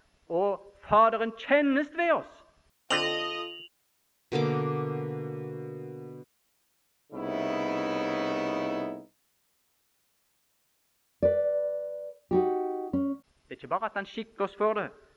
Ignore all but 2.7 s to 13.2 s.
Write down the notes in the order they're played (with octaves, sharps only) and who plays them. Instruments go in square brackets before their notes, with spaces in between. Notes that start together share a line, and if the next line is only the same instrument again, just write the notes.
[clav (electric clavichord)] D3 C4 [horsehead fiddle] F4 A4 [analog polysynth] D#5 [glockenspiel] F7 F#7
[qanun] B2 D3 A#3 D6
[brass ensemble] C2 A2 C#3 B3 D#4 E4
[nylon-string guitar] B4 D5
D#4 F#4 G4
C#4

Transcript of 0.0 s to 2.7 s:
og Faderen kjennes ved oss.